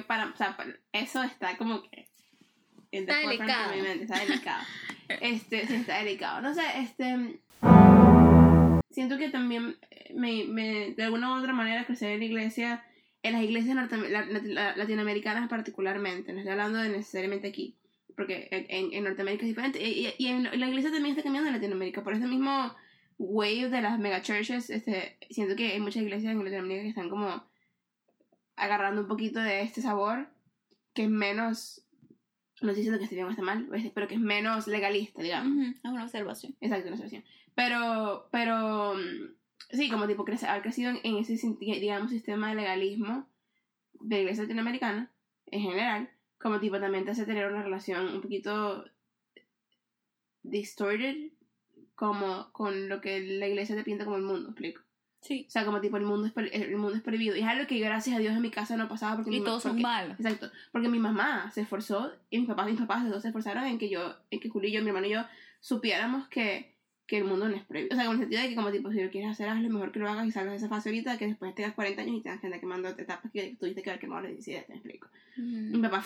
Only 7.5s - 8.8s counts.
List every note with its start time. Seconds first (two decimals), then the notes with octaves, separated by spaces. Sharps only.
7.65 E2 A2 F3 G3 A3 B3
8.02 E2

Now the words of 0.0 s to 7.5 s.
para, o sea, eso está como que... Está delicado. está delicado. este, sí, está delicado. No sé, este